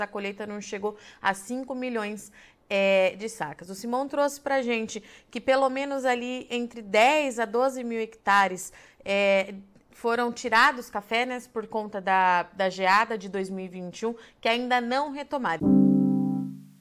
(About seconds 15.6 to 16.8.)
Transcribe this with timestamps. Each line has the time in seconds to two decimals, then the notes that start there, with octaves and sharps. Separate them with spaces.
15.61 D3 G3 C4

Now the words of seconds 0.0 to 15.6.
a colheita não chegou a 5 milhões é, de sacas. O Simão trouxe para gente que pelo menos ali entre 10 a 12 mil hectares é, foram tirados café né, por conta da, da geada de 2021, que ainda não retomaram.